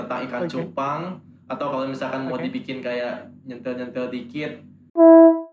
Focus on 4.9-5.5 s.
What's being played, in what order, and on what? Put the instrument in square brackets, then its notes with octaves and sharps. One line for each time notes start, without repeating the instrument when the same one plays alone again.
[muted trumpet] E4